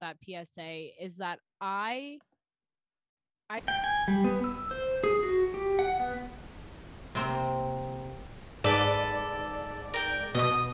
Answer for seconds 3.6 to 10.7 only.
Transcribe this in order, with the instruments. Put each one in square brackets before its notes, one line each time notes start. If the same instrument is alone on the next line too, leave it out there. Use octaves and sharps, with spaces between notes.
[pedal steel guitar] G5
G#5
G3
B3
E6
C5
G#4
F#4
G4
F#5
B3
[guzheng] C3 A#3 C4
[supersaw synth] G#2 D5 [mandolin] A4 B4
[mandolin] A#4 G5
[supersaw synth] B2 [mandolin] D#5 D#6